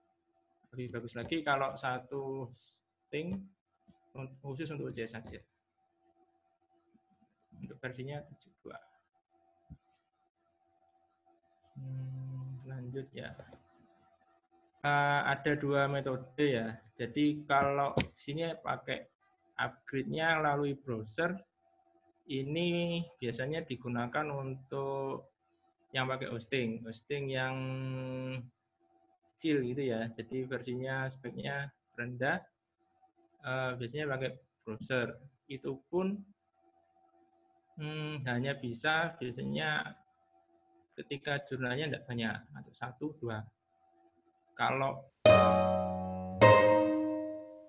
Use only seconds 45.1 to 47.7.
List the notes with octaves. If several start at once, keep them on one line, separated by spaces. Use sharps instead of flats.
F#2 D#5
D#4 C5